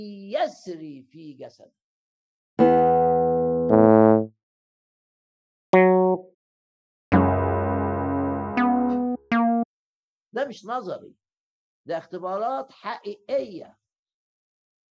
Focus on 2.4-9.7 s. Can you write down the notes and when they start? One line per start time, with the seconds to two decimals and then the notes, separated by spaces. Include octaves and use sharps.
2.59 E2 B3
3.71 A2
5.73 F#3
7.12 C#2 F#2 C#4
8.57 B3
9.32 A#3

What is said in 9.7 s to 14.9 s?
ده مش نظري ده اختبارات حقيقية.